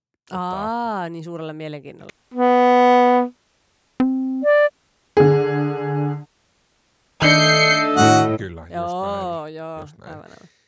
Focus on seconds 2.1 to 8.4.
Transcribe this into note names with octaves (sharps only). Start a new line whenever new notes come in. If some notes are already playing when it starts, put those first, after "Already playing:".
B3
C4
D5
D3 G#4
D#3 A3 D4 A4 D#5 G6 C7 C#7
A2 F#4 F#5